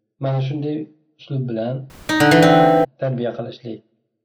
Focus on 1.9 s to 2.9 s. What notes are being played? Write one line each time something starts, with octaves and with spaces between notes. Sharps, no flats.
D#4
D3
E3
C4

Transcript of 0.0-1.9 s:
mana shunday uslub bilan